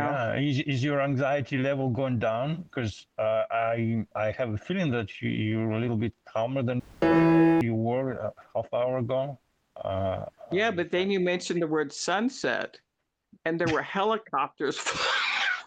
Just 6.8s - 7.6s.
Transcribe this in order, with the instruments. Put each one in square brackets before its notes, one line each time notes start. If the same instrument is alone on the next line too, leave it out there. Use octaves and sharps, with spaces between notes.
[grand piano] E3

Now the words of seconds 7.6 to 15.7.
you were a half hour ago. Uh, yeah, but then you mentioned the word sunset, and there were helicopters,